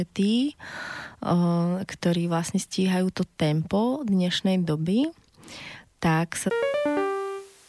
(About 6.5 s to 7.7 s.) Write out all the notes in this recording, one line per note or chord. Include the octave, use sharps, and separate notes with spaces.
A#4
C#5
D5
D4
G4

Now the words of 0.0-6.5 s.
tí, ktorí vlastne stíhajú to tempo dnešnej doby, tak sa